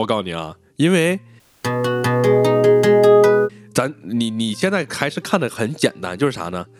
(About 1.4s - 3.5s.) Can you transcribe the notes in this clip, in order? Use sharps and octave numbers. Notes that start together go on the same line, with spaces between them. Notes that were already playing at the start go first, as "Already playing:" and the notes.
B2
F#4
B2
G#3
D#4
G#3
G#3
G#4
B4